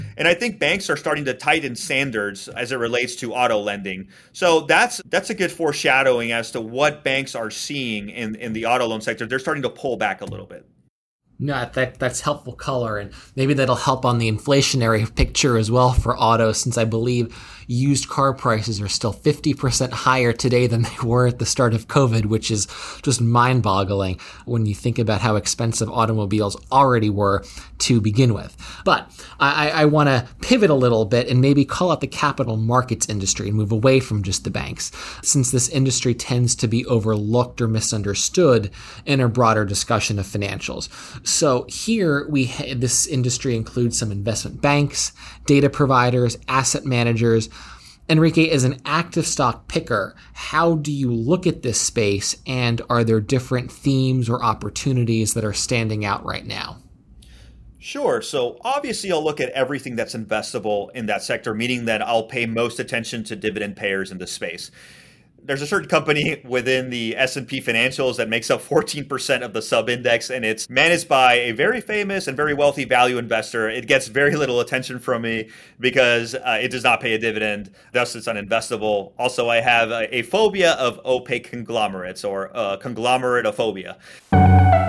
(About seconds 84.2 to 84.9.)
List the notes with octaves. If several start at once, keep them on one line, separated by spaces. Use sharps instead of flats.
F#2 D3 F#3 F#5
F#5
F#5
E5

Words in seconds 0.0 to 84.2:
And I think banks are starting to tighten standards as it relates to auto lending. So that's that's a good foreshadowing as to what banks are seeing in, in the auto loan sector. They're starting to pull back a little bit. No, that that's helpful color, and maybe that'll help on the inflationary picture as well for auto, since I believe used car prices are still 50% higher today than they were at the start of COVID, which is just mind boggling when you think about how expensive automobiles already were to begin with. But I, I want to pivot a little bit and maybe call out the capital markets industry and move away from just the banks, since this industry tends to be overlooked or misunderstood in a broader discussion of financials. So here we ha- this industry includes some investment banks, data providers, asset managers, Enrique, is an active stock picker, how do you look at this space and are there different themes or opportunities that are standing out right now? Sure. So obviously, I'll look at everything that's investable in that sector, meaning that I'll pay most attention to dividend payers in this space there's a certain company within the S&P financials that makes up 14% of the sub index and it's managed by a very famous and very wealthy value investor. It gets very little attention from me because uh, it does not pay a dividend, thus it's uninvestable. Also, I have a, a phobia of opaque conglomerates or uh, conglomeratophobia.